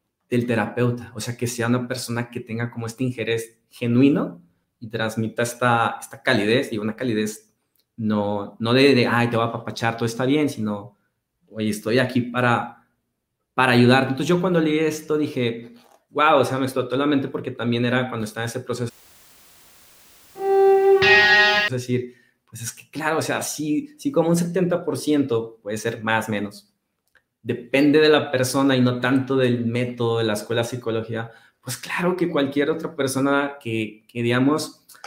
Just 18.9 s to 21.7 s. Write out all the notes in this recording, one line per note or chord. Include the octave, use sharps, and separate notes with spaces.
G4
G#3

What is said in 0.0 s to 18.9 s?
del terapeuta, o sea, que sea una persona que tenga como este interés genuino y transmita esta, esta calidez, y una calidez no, no de, de, ay, te voy a apapachar, todo está bien, sino, oye, estoy aquí para, para ayudarte. Entonces yo cuando leí esto dije, wow, o sea, me explotó la mente porque también era cuando estaba en ese proceso